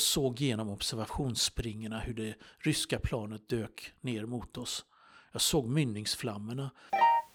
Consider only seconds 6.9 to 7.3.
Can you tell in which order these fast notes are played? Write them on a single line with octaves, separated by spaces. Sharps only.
G5 E5 D#5 A#5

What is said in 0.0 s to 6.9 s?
såg genom observationsspringorna hur det ryska planet dök ner mot oss. Jag såg mynningsflammorna